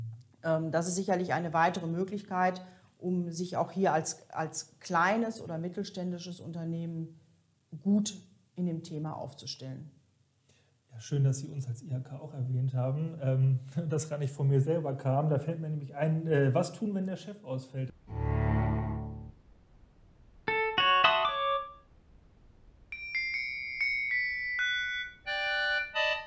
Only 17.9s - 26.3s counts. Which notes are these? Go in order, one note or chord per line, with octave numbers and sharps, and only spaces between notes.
D2 A2
A4
F#4 C#5
F#4 E5 A5 C6 D#6
C#5 D6
D7
C7
C#7
C#7
B6
F#6
D5 G5 F#6
D5 D#5 A5 B5 D#6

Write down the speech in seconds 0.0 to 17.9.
Ähm, das ist sicherlich eine weitere Möglichkeit, um sich auch hier als, als kleines oder mittelständisches Unternehmen gut in dem Thema aufzustellen. Ja, schön, dass Sie uns als IHK auch erwähnt haben. Ähm, das gar nicht von mir selber kam. Da fällt mir nämlich ein, äh, was tun, wenn der Chef ausfällt?